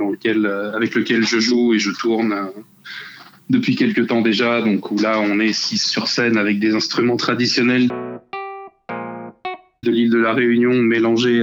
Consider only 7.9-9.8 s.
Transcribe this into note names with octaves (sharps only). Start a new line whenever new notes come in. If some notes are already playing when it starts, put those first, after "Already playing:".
Already playing: B2 F#3 A3
G4
A#2 F3 G#3
F#4